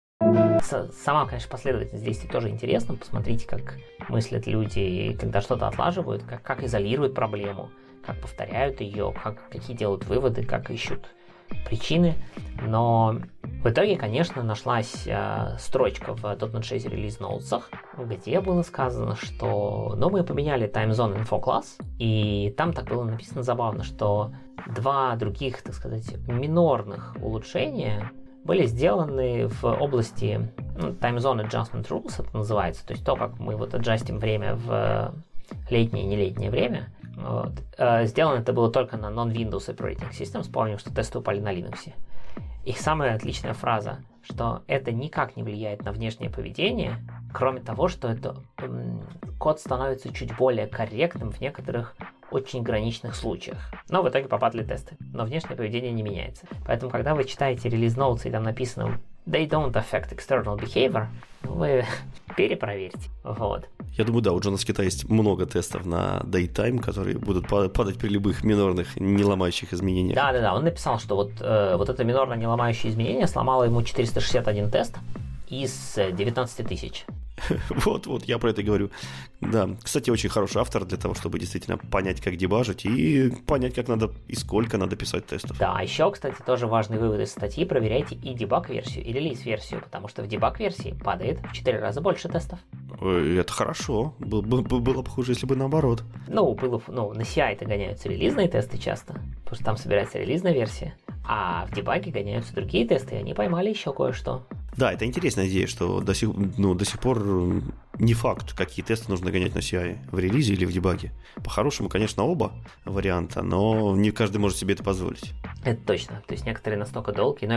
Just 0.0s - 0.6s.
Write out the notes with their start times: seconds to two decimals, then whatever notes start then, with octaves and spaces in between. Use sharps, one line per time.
0.21 A2 F3 G#3 E4 E5
0.36 E4 E5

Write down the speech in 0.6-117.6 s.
сама, конечно, последовательность действий тоже интересна. Посмотрите, как мыслят люди, когда что-то отлаживают, как, как изолируют проблему, как повторяют ее, как, какие делают выводы, как ищут причины, но в итоге, конечно, нашлась э, строчка в .NET 6 релиз ноутсах, где было сказано, что ну, мы поменяли Zone Info Class, и там так было написано забавно, что два других, так сказать, минорных улучшения были сделаны в области ну, Time Zone Adjustment Rules, это называется, то есть то, как мы вот аджастим время в летнее и нелетнее время, вот. Э, сделано это было только на non-Windows Operating System. Вспомним, что тесты упали на Linux. Их самая отличная фраза, что это никак не влияет на внешнее поведение, кроме того, что это код становится чуть более корректным в некоторых очень граничных случаях. Но в итоге попадали тесты. Но внешнее поведение не меняется. Поэтому, когда вы читаете релиз ноутс и там написано they don't affect external behavior, вы перепроверьте. Вот. Я думаю, да, у Джона Скита есть много тестов на daytime, которые будут падать при любых минорных, не ломающих изменениях. Да, да, да. Он написал, что вот, э, вот это минорно не ломающее изменение сломало ему 461 тест из 19 тысяч. Вот, вот, я про это говорю. Да, кстати, очень хороший автор для того, чтобы действительно понять, как дебажить и понять, как надо и сколько надо писать тестов. Да, а еще, кстати, тоже важный вывод из статьи. Проверяйте и дебаг-версию, и релиз-версию, потому что в дебаг-версии падает в 4 раза больше тестов. Э, это хорошо. Было, было бы хуже, если бы наоборот. Ну, было, ну, на CI-то гоняются релизные тесты часто, потому что там собирается релизная версия. А в дебаге гоняются другие тесты, и они поймали еще кое-что. Да, это интересная идея, что до сих, ну, до сих пор не факт, какие тесты нужно гонять на CI, в релизе или в дебаге. По-хорошему, конечно, оба варианта, но не каждый может себе это позволить. Это точно. То есть некоторые настолько долгие, но